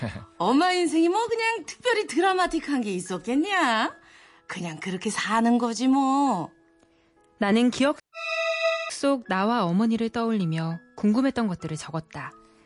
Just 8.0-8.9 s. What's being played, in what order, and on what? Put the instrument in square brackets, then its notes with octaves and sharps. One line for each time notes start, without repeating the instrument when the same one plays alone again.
[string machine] E5 D#6 E6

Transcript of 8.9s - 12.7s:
속 나와 어머니를 떠올리며 궁금했던 것들을 적었다.